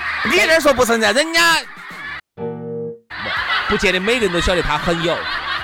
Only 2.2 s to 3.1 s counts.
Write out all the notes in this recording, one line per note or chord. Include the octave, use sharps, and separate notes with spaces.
A#2 E3 F#4 A#4 D5 A5